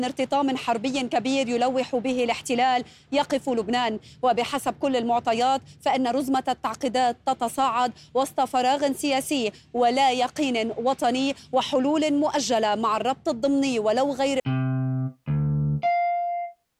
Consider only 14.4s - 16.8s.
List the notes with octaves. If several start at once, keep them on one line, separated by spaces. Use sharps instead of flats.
C3
D2
F5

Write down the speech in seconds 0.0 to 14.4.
ارتطام حربي كبير يلوح به الاحتلال يقف لبنان. وبحسب كل المعطيات فإن رزمة التعقيدات تتصاعد وسط فراغ سياسي ولا يقين وطني وحلول مؤجلة مع الربط الضمني ولو غير